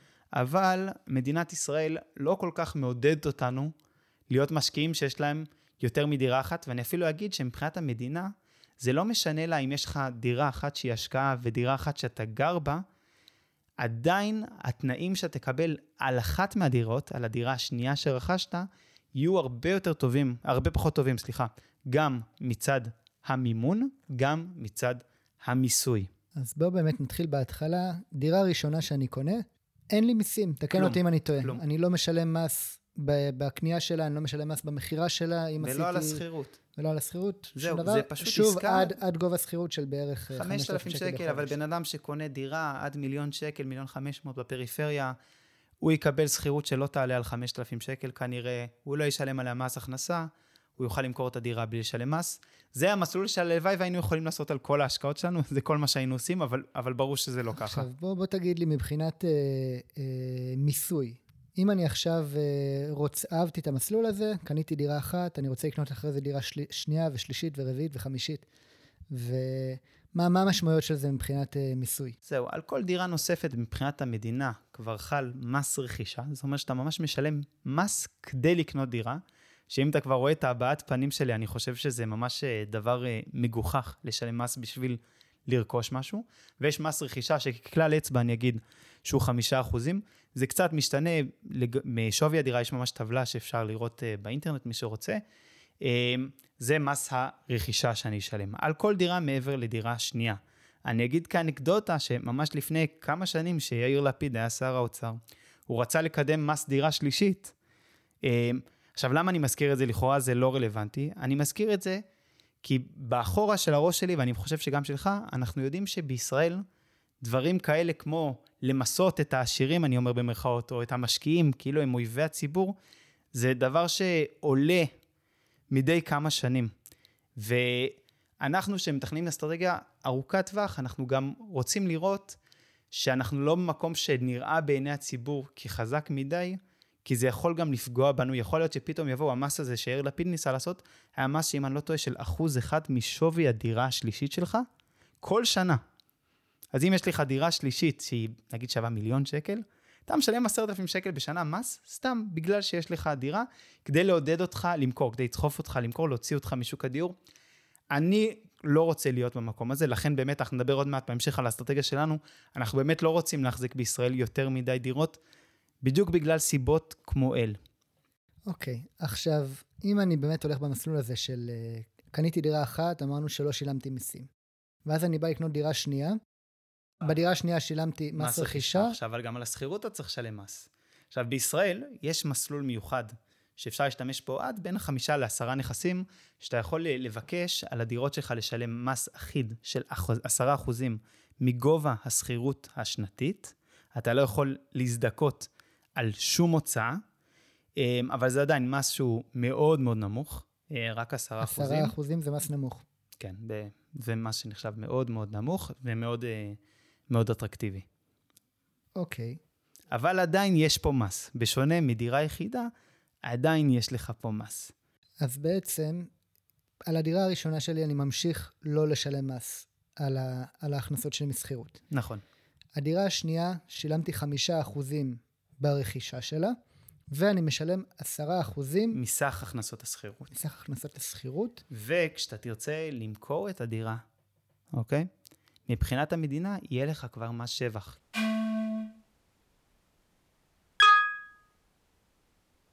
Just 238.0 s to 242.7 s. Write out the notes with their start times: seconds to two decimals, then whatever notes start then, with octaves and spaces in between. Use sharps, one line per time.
238.15 A3
240.80 D#6 G#6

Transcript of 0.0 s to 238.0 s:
אבל מדינת ישראל לא כל כך מעודדת אותנו להיות משקיעים שיש להם יותר מדירה אחת, ואני אפילו אגיד שמבחינת המדינה, זה לא משנה לה אם יש לך דירה אחת שהיא השקעה ודירה אחת שאתה גר בה, עדיין התנאים שאתה תקבל על אחת מהדירות, על הדירה השנייה שרכשת, יהיו הרבה יותר טובים, הרבה פחות טובים, סליחה, גם מצד המימון, גם מצד המיסוי. אז בואו באמת נתחיל בהתחלה. דירה ראשונה שאני קונה, אין לי מיסים, תקן אותי אם אני טועה. כלום. אני לא משלם מס בקנייה שלה, אני לא משלם מס במכירה שלה, אם עשיתי... ולא על השכירות. ולא על השכירות, זהו, דבר. זה פשוט שוב, עסקה... עד, עד גובה שכירות של בערך 5,000 שקל, שקל אבל בן אדם שקונה דירה עד מיליון שקל, מיליון 500 בפריפריה, הוא יקבל שכירות שלא תעלה על 5,000 שקל כנראה, הוא לא ישלם עליה מס הכנסה, הוא יוכל למכור את הדירה בלי לשלם מס. זה המסלול שהלוואי והיינו יכולים לעשות על כל ההשקעות שלנו, זה כל מה שהיינו עושים, אבל, אבל ברור שזה לא ככה. עכשיו, בוא, בוא תגיד לי מבחינת אה, אה, מיסוי, אם אני עכשיו אה, רוצ... אהבתי את המסלול הזה, קניתי דירה אחת, אני רוצה לקנות אחרי זה דירה של... שנייה ושלישית ורביעית וחמישית, ומה המשמעויות של זה מבחינת אה, מיסוי? זהו, על כל דירה נוספת מבחינת המדינה כבר חל מס רכישה, זאת אומרת שאתה ממש משלם מס כדי לקנות דירה, שאם אתה כבר רואה את הבעת פנים שלי, אני חושב שזה ממש אה, דבר מגוחך לשלם מס בשביל לרכוש משהו, ויש מס רכישה שככלל אצבע אני אגיד שהוא חמישה אחוזים, זה קצת משתנה, לג... משווי הדירה יש ממש טבלה שאפשר לראות uh, באינטרנט, מי שרוצה. Uh, זה מס הרכישה שאני אשלם, על כל דירה מעבר לדירה שנייה. אני אגיד כאנקדוטה שממש לפני כמה שנים שיאיר לפיד היה שר האוצר, הוא רצה לקדם מס דירה שלישית. Uh, עכשיו, למה אני מזכיר את זה? לכאורה זה לא רלוונטי. אני מזכיר את זה כי באחורה של הראש שלי, ואני חושב שגם שלך, אנחנו יודעים שבישראל, דברים כאלה כמו למסות את העשירים, אני אומר במרכאות, או את המשקיעים, כאילו הם אויבי הציבור, זה דבר שעולה מדי כמה שנים. ואנחנו, שמתכננים אסטרטגיה ארוכת טווח, אנחנו גם רוצים לראות שאנחנו לא במקום שנראה בעיני הציבור כחזק מדי, כי זה יכול גם לפגוע בנו. יכול להיות שפתאום יבואו המס הזה שיאיר לפיד ניסה לעשות, היה מס שאם אני לא טועה של אחוז אחד משווי הדירה השלישית שלך, כל שנה. אז אם יש לך דירה שלישית שהיא נגיד שווה מיליון שקל, אתה משלם עשרת אלפים שקל בשנה מס, סתם בגלל שיש לך דירה, כדי לעודד אותך למכור, כדי לדחוף אותך למכור, להוציא אותך משוק הדיור. אני לא רוצה להיות במקום הזה, לכן באמת אנחנו נדבר עוד מעט בהמשך על האסטרטגיה שלנו, אנחנו באמת לא רוצים להחזיק בישראל יותר מדי דירות, בדיוק בגלל סיבות כמו אל. אוקיי, okay, עכשיו, אם אני באמת הולך במסלול הזה של uh, קניתי דירה אחת, אמרנו שלא שילמתי מיסים. ואז אני בא לקנות דירה שנייה, בדירה השנייה שילמתי מס, רכישה. עכשיו, אבל גם על השכירות אתה צריך לשלם מס. עכשיו, בישראל יש מסלול מיוחד, שאפשר להשתמש פה עד בין חמישה לעשרה נכסים, שאתה יכול לבקש על הדירות שלך לשלם מס אחיד של עשרה אחוזים מגובה השכירות השנתית. אתה לא יכול להזדכות על שום הוצאה, אמ, אבל זה עדיין מס שהוא מאוד מאוד נמוך, אה, רק עשרה אחוזים. עשרה אחוזים זה מס נמוך. כן, זה מס שנחשב מאוד מאוד נמוך ומאוד אה, מאוד אטרקטיבי. אוקיי. אבל עדיין יש פה מס. בשונה מדירה יחידה, עדיין יש לך פה מס. אז בעצם, על הדירה הראשונה שלי אני ממשיך לא לשלם מס על, ה, על ההכנסות שלי משכירות. נכון. הדירה השנייה, שילמתי חמישה אחוזים ברכישה שלה, ואני משלם עשרה אחוזים. מסך הכנסות השכירות. מסך הכנסות השכירות. וכשאתה תרצה למכור את הדירה, אוקיי? מבחינת המדינה, יהיה לך כבר מס שבח.